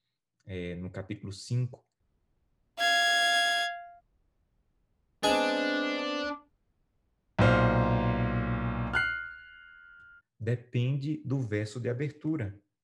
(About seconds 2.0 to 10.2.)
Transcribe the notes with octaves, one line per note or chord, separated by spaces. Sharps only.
F5 G#6
G#3 B3 C4 D4 G#5
B1 A#2 C5 F6
F6 F#6 C7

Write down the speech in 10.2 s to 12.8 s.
depende do verso de abertura,